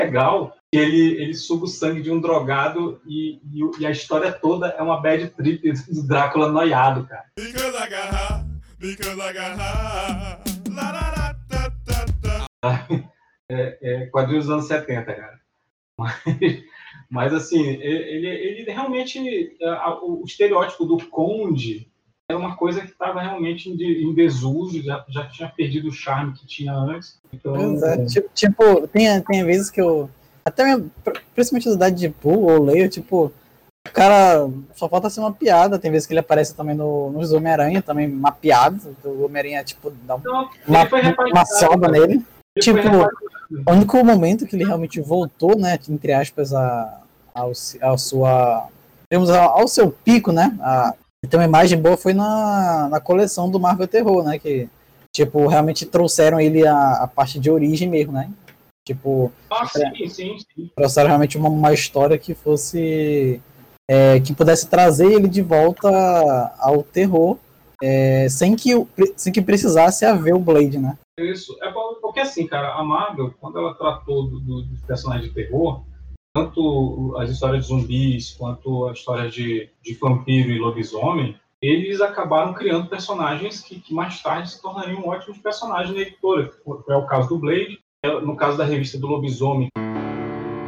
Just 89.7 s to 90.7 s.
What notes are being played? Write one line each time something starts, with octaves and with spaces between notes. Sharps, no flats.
A2 A3
D2 D3
A#2
A#2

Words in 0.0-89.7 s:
legal, ele, ele suga o sangue de um drogado e, e, e a história toda é uma bad trip do Drácula noiado, cara. É, é quadrinhos dos anos 70, cara. Mas, mas assim, ele, ele realmente. é, O estereótipo do conde era uma coisa que estava realmente em, de- em desuso, já, já tinha perdido o charme que tinha antes. Então, Pois é, ti- tipo, tem, tem vezes que eu. Até pr- principalmente da de Pool ou leio, tipo, o cara só falta ser uma piada. Tem vezes que ele aparece também no, nos Homem-Aranha, também uma piada. O Homem-Aranha, tipo, dá um- então, uma, uma cara. nele. Ele tipo. O único momento que ele realmente voltou, né, entre aspas, a, ao, ao sua. Digamos, ao, ao seu pico, né? A, ter uma imagem boa foi na, na coleção do Marvel Terror, né? Que, tipo, realmente trouxeram ele a, a parte de origem mesmo, né? Tipo, Ah, sim, sim, sim. trouxeram realmente uma, uma história que fosse. é, que pudesse trazer ele de volta ao terror. é, sem, que, sem que precisasse haver o Blade, né? Isso. É por- porque assim, cara, a Marvel, quando ela tratou do, do, dos personagens de terror, tanto as histórias de zumbis quanto a história de, de vampiro e lobisomem, eles acabaram criando personagens que, que mais tarde se tornariam ótimos personagens na editora. É o caso do Blade, no caso da revista do Lobisomem,